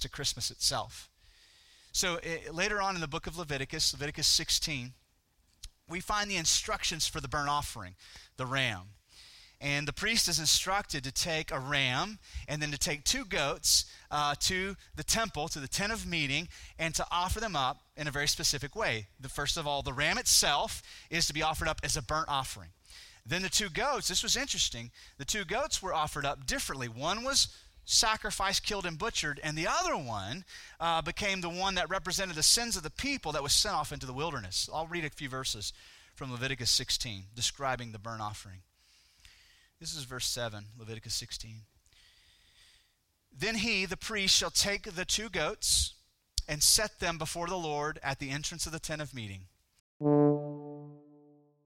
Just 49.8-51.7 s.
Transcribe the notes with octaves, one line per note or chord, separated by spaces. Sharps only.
D3